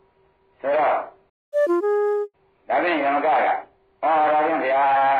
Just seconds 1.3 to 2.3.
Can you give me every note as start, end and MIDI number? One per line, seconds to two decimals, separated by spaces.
1.54 1.67 74
1.68 1.80 65
1.82 2.22 68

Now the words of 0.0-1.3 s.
ဆိုတော့